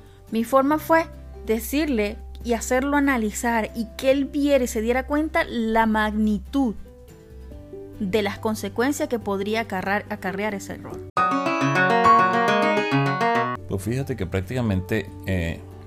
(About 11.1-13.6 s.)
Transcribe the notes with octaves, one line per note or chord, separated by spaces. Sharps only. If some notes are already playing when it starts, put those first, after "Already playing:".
F#3 D#6
C#4
E4
C#3
F#3
A#3
A#2 C#6
F#3
A#3
G#3
D#4
G#4
C#3
F#3
A#3
B2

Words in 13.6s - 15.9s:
Pues fíjate que prácticamente eh,